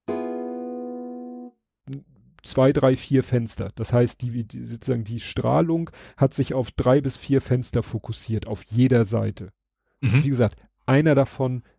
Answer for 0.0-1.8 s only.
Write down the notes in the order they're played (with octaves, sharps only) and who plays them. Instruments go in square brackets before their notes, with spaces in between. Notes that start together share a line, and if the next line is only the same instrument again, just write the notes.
[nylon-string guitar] B3 E4 F4 G#4 B4